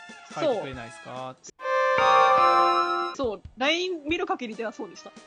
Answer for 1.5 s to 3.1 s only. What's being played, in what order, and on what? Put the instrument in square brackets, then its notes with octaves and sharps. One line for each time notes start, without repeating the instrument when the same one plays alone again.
[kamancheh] C5 D5
[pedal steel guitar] A#4 C#5 [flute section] G5 D6 [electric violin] D#6
[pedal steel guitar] F4 [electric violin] E6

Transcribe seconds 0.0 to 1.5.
書いてくれないですかって。